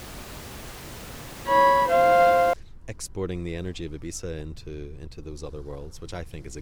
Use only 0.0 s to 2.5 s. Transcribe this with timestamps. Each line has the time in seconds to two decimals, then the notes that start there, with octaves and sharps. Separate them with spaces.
1.48 C#5 B5
1.89 C5 F5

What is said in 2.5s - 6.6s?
exporting the energy of Ibiza into into those other worlds, which I think is a